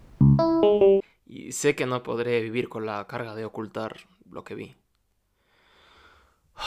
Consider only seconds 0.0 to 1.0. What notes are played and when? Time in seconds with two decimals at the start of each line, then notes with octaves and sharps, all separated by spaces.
0.21 C#2
0.39 E4
0.63 G#3
0.81 G3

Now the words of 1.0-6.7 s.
Y sé que no podré vivir con la carga de ocultar lo que vi.